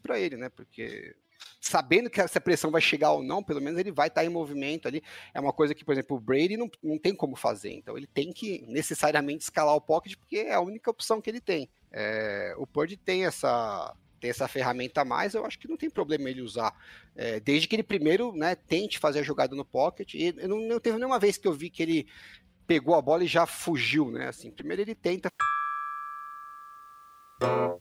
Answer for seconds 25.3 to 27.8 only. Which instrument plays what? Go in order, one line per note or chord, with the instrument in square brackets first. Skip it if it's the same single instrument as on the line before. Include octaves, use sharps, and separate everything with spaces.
[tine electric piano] D6 E6 G#6
[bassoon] F2 [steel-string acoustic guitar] B2 A3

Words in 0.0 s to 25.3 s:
para ele, né? Porque sabendo que essa pressão vai chegar ou não, pelo menos ele vai estar tá em movimento ali. É uma coisa que, por exemplo, o Brady não, não tem como fazer. Então ele tem que necessariamente escalar o pocket porque é a única opção que ele tem. É, o Purdy tem essa tem essa ferramenta a mais, eu acho que não tem problema ele usar. É, desde que ele primeiro né, tente fazer a jogada no pocket. E eu não, não teve nenhuma vez que eu vi que ele pegou a bola e já fugiu, né? Assim, primeiro ele tenta